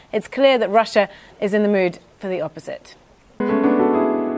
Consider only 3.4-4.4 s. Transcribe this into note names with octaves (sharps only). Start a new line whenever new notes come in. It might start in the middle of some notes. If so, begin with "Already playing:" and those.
Already playing: G#3 B3
A3 C#4
B3 D4
F#4 A4
E4 G#4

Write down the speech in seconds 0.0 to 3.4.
It's clear that Russia is in the mood for the opposite.